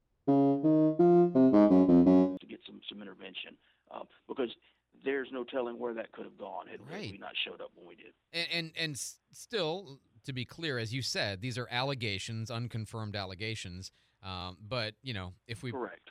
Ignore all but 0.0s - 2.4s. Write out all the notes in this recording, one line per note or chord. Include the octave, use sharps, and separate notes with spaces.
C#3
D#3
F3
C3
G#2
F#2
F2
F#2